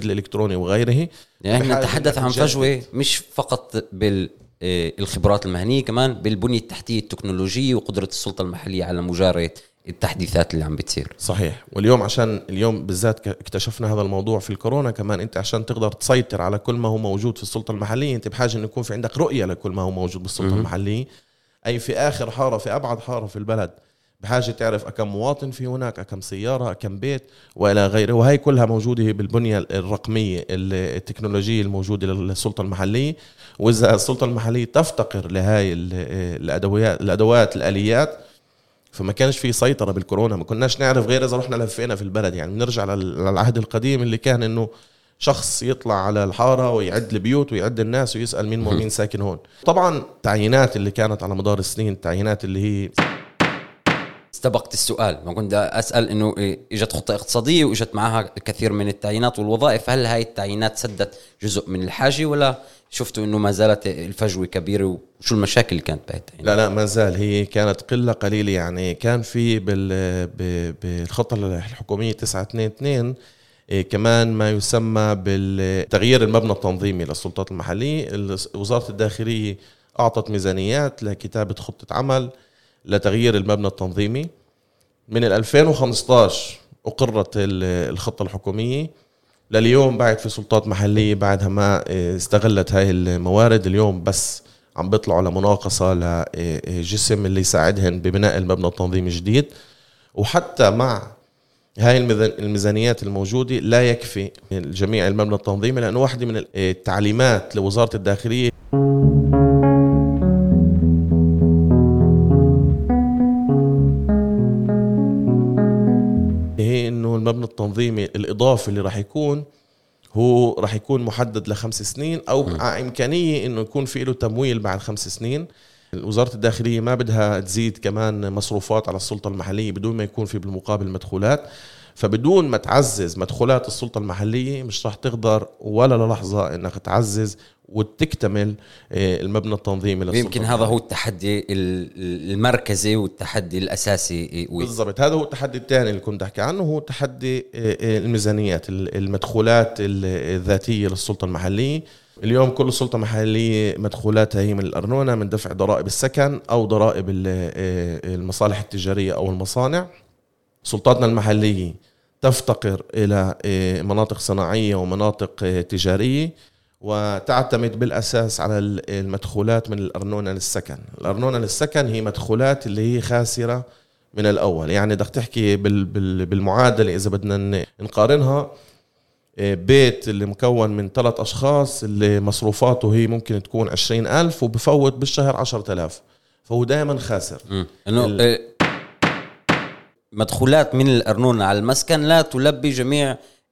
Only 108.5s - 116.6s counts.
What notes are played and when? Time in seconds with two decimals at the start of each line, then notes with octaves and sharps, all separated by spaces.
108.73 C#3
109.02 D2
109.33 C#3
109.63 C#4
109.92 D2
110.22 F#3
110.51 E2
110.82 E2
111.11 E2
111.41 E2
111.71 B2
112.00 E2
112.30 C#3
112.60 C#2
112.90 B3
113.20 B3
113.49 C#3
113.79 C#2
114.09 G#3
114.38 B2
114.68 G#3
114.98 C#4
115.27 B2
115.58 G#3
115.87 B3
116.17 E2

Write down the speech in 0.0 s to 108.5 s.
الإلكتروني وغيره يعني إحنا نتحدث عن. فجوة مش فقط بالخبرات المهنية كمان بالبنية التحتية التكنولوجية وقدرة السلطة المحلية على مجارية التحديثات اللي عم بتصير صحيح واليوم عشان اليوم بالذات اكتشفنا هذا الموضوع في الكورونا كمان أنت عشان تقدر تسيطر على كل ما هو موجود في السلطة المحلية أنت بحاجة إنه يكون في عندك رؤية لكل ما هو موجود بالسلطة مهم. المحلية أي في آخر حارة في أبعد حارة في البلد بحاجة تعرف كم مواطن في هناك كم سيارة كم بيت وإلى غيره. وهي كلها موجودة بالبنية الرقمية ال- التكنولوجية الموجودة للسلطة المحلية. وإذا السلطة المحلية تفتقر لهاي ال- الادوات الأدوات الآليات فما كانش في سيطرة بالكورونا. ما كناش نعرف غير إذا رحنا لفينا في البلد. يعني بنرجع لل- للعهد القديم اللي كان إنه شخص يطلع على الحارة ويعد البيوت ويعد الناس ويسأل مين مين ساكن هون. طبعا التعيينات اللي كانت على مدار السنين التعيينات اللي هي استبقت السؤال. ما كنت أسأل إنه إجت خطة اقتصادية وإجت معها كثير من التعيينات والوظائف. هل هاي التعيينات سدت جزء من الحاجة ولا شفتوا إنه ما زالت الفجوة كبيرة وشو المشاكل اللي كانت بهاي التعيينات؟ لا لا ما زال. هي كانت قلة قليلة. يعني كان في بال بالخطة الحكومية 922 إيه، كمان ما يسمى بالتغيير المبنى التنظيمي للسلطات المحلية. ال- وزارة الداخلية أعطت ميزانيات لكتابة خطة عمل. لتغيير المبنى التنظيمي. من ال 2015 أقرت ال- الخطة الحكومية. لليوم بعد في سلطات محلية بعدها ما إيه، استغلت هاي الموارد. اليوم بس عم بيطلعوا لمناقصة لجسم اللي يساعدهن ببناء المبنى التنظيمي الجديد وحتى مع هاي الميزان- الميزانيات الموجودة لا يكفي جميع المبنى التنظيمي لأنه واحدة من التعليمات لوزارة الداخلية